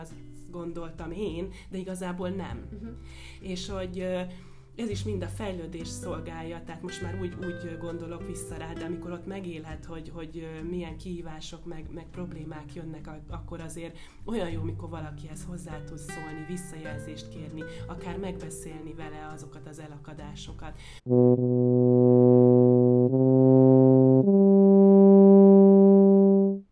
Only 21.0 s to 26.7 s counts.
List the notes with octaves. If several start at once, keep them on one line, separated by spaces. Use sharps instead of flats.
B2
B2
C3
G3